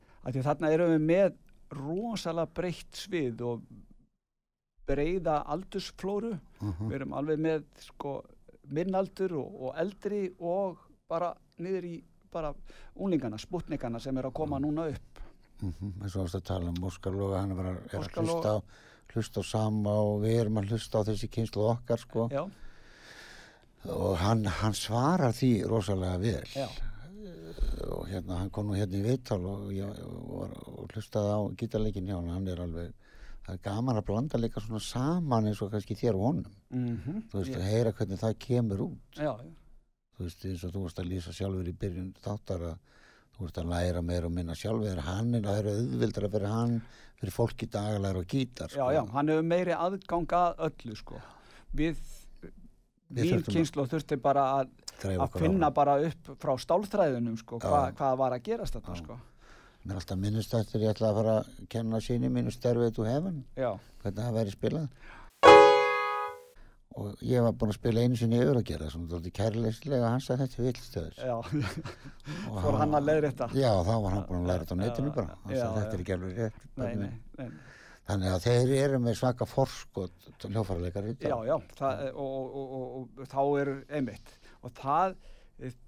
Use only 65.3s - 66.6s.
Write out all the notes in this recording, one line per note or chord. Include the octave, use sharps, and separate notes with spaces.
G#4 B4 C#5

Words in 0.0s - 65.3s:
að því þarna erum við með rosalega breytt svið og breyða aldursflóru. Uh við erum alveg með sko minnaldur og, og eldri og bara niður í bara unglingana, sputnikana sem er að koma núna upp. Eins og ást að tala um Óskar Loga hann er, að- er að Óskar hlusta á, hlusta á sama og við erum að hlusta á þessi kynslu okkar sko. Já, og hann, hann svarar því rosalega vel. Já, og hérna hann kom nú hérna í viðtal og, ég, og, og hlustaði á gítarleikin hjá hann hann er alveg það er gaman að blanda líka svona saman eins og kannski þér og honum. Mm þú veist að heyra hvernig það kemur út. Já, já, þú veist eins og þú veist að lýsa sjálfur í byrjun þáttar að þú veist að læra meira og minna sjálfur hann er að eru auðvildra fyrir hann fyrir fólk í dag að læra á gítar já, já, hann hefur meiri aðgang að öllu sko. Við, Við mín kynslu þurfti bara að, að finna áfram. bara upp frá stálþræðunum sko, Já. hva, hvað var að gerast þetta sko mér er alltaf minnist eftir ég ætla að fara að kenna síni mínu stærfið to heaven já, hvernig það væri spilað.